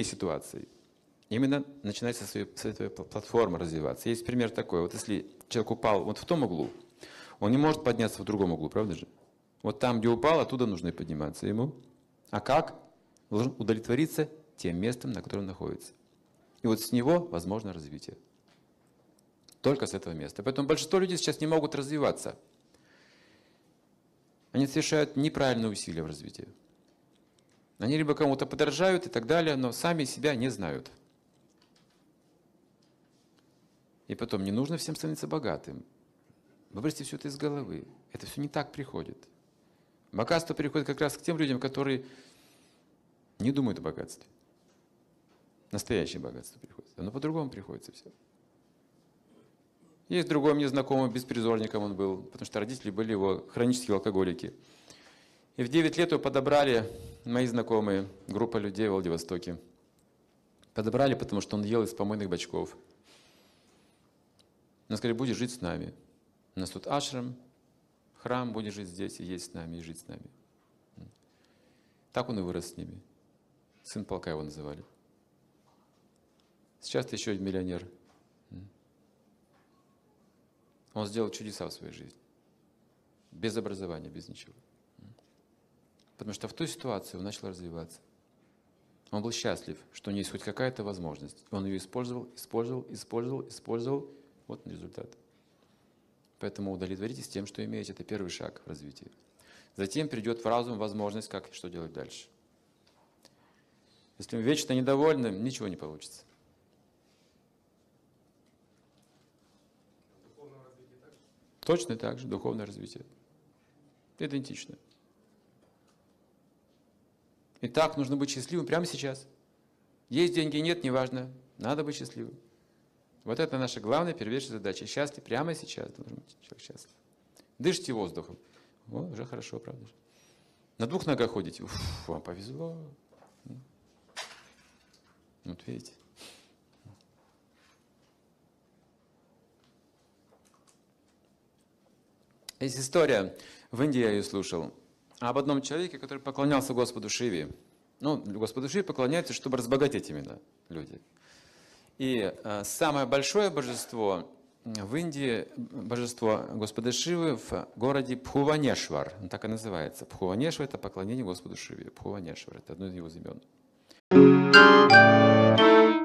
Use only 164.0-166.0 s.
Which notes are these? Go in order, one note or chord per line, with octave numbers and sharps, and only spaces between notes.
C#3 F#3
G3 D4 G#4 C6 F6 G6 F7
A2 D5 G5 G6
A3 D#4 E4 G7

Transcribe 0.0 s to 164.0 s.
ситуацией. Именно начинается со своей, со своей платформы развиваться. Есть пример такой. Вот если человек упал вот в том углу, он не может подняться в другом углу, правда же? Вот там, где упал, оттуда нужно и подниматься ему. А как? Должен удовлетвориться тем местом, на котором он находится. И вот с него возможно развитие. Только с этого места. Поэтому большинство людей сейчас не могут развиваться. Они совершают неправильные усилия в развитии. Они либо кому-то подражают и так далее, но сами себя не знают. И потом, не нужно всем становиться богатым. Выбросьте все это из головы. Это все не так приходит. Богатство приходит как раз к тем людям, которые не думают о богатстве. Настоящее богатство приходит. Оно по-другому приходит все. Есть другой мне знакомый, беспризорником он был, потому что родители были его хронические алкоголики. И в 9 лет его подобрали мои знакомые, группа людей в Владивостоке. Подобрали, потому что он ел из помойных бачков. Он сказали, будешь жить с нами. У нас тут ашрам, храм, будешь жить здесь и есть с нами, и жить с нами. Так он и вырос с ними. Сын полка его называли. Сейчас ты еще один миллионер. Он сделал чудеса в своей жизни. Без образования, без ничего. Потому что в той ситуации он начал развиваться. Он был счастлив, что у него есть хоть какая-то возможность. Он ее использовал, использовал, использовал, использовал. Вот результат. Поэтому удовлетворитесь тем, что имеете. Это первый шаг в развитии. Затем придет в разум возможность, как что делать дальше. Если мы вечно недовольны, ничего не получится. Точно так же, духовное развитие. Идентично. Итак, нужно быть счастливым прямо сейчас. Есть деньги, нет, неважно. Надо быть счастливым. Вот это наша главная первейшая задача. Счастье прямо сейчас должен быть человек счастлив. Дышите воздухом. О, уже хорошо, правда же. На двух ногах ходите. Уф, вам повезло. Вот видите. Есть история, в Индии я ее слушал, об одном человеке, который поклонялся Господу Шиве. Ну, Господу Шиве поклоняются, чтобы разбогатеть именно люди. И э, самое большое божество в Индии, божество Господа Шивы в городе Пхуванешвар. Он так и называется. Пхуванешвар– это поклонение Господу Шиве. Пхуванешвар– это одно из его имен.